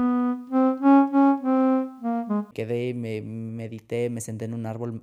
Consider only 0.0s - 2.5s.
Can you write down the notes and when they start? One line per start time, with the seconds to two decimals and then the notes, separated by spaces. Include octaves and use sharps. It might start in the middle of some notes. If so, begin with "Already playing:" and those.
Already playing: B3
0.50 C4
0.80 C#4
1.10 C#4
1.40 C4
2.00 A#3
2.29 G#3